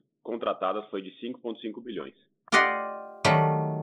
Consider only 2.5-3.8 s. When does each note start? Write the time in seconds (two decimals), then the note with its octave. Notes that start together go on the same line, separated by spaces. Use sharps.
2.52 F4 G4 D5 D#5 F#5 C6
3.24 D#3 F#3 G3 A3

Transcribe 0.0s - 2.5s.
contratadas foi de 5,5 bilhões,